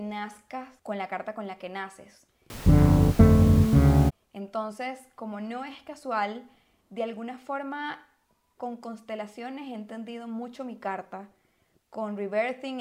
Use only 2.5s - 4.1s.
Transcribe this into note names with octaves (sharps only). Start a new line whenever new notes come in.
G1 F2 D3
G1 F2 D3 A3
D2 C#3